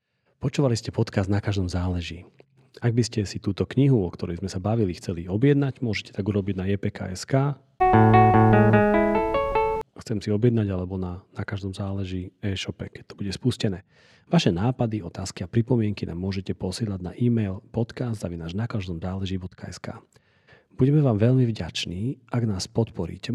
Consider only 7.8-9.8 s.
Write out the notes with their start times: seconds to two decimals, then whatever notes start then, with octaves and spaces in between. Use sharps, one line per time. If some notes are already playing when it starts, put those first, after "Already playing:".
Already playing: F#4
7.93 A2
8.14 F#4
8.34 A2
8.53 G#3
8.73 G#3
8.94 E4
9.15 A4
9.34 C#5
9.55 A4